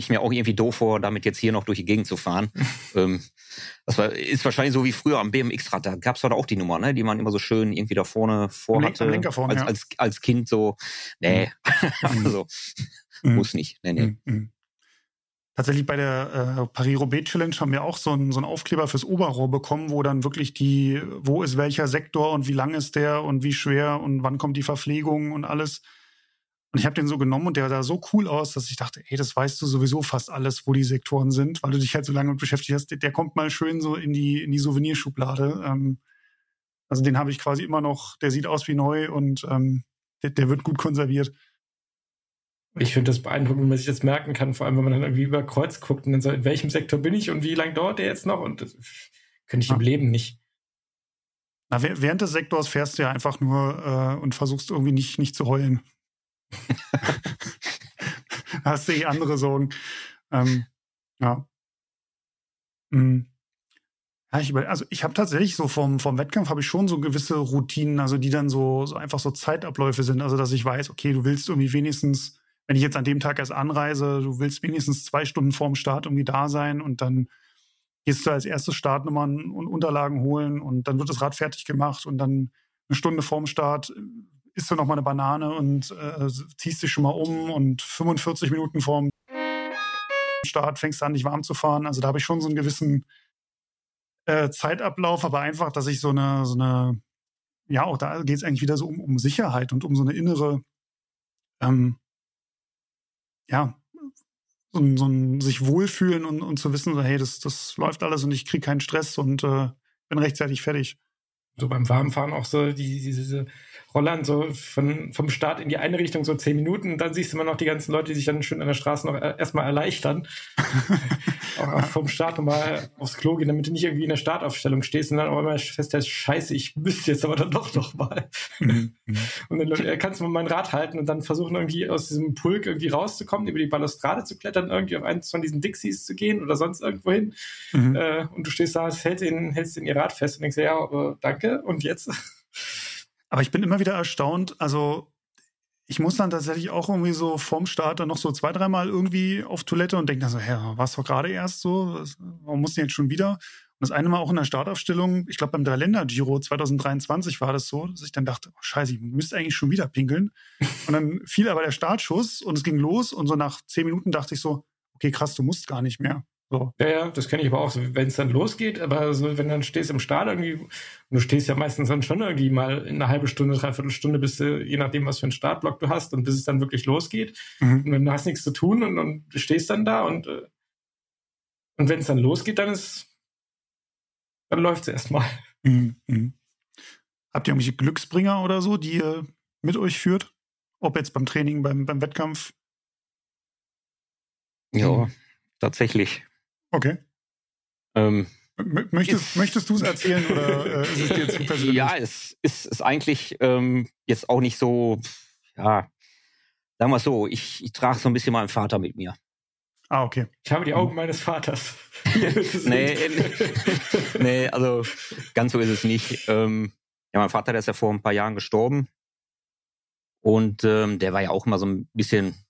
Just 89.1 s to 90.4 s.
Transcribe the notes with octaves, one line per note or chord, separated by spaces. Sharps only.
C4 D#4
G#5 D#6
C#5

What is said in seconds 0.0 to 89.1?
ich mir auch irgendwie doof vor, damit jetzt hier noch durch die Gegend zu fahren. ähm, das war, ist wahrscheinlich so wie früher am BMX-Rad. Da gab es auch die Nummer, ne, die man immer so schön irgendwie da vorne vorhatte. Lenker vorne, als, ja. als, als Kind so, nee, mhm. also mhm. muss nicht. Nee, nee. Mhm. Tatsächlich bei der äh, Paris-Roubaix Challenge haben wir auch so einen, so einen Aufkleber fürs Oberrohr bekommen, wo dann wirklich die, wo ist welcher Sektor und wie lang ist der und wie schwer und wann kommt die Verpflegung und alles. Und ich habe den so genommen und der sah so cool aus, dass ich dachte, ey, das weißt du sowieso fast alles, wo die Sektoren sind, weil du dich halt so lange mit beschäftigt hast. Der, der kommt mal schön so in die, in die Souvenirschublade. Ähm, also den habe ich quasi immer noch, der sieht aus wie neu und ähm, der, der wird gut konserviert. Ich finde das beeindruckend, wenn man sich das merken kann, vor allem wenn man dann irgendwie über Kreuz guckt und dann so, in welchem Sektor bin ich und wie lange dauert der jetzt noch? Und das könnte ich ja. im Leben nicht. Na, während des Sektors fährst du ja einfach nur äh, und versuchst irgendwie nicht, nicht zu heulen. Hast du eh andere Sorgen. Ähm, Ja. Mhm. Ja, ich also ich habe tatsächlich so vom, vom Wettkampf habe ich schon so gewisse Routinen, also die dann so, so einfach so Zeitabläufe sind. Also dass ich weiß, okay, du willst irgendwie wenigstens, wenn ich jetzt an dem Tag erst anreise, du willst wenigstens zwei Stunden vorm Start irgendwie da sein und dann gehst du als erstes Startnummern und Unterlagen holen und dann wird das Rad fertig gemacht und dann eine Stunde vorm Start isst du noch mal eine Banane und äh, ziehst dich schon mal um und 45 Minuten vorm